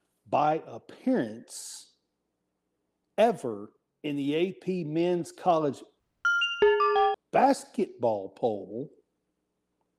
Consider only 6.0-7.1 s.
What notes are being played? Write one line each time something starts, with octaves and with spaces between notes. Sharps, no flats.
F6
F7
G#4
D6
G5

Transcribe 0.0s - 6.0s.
by appearance ever in the AP men's college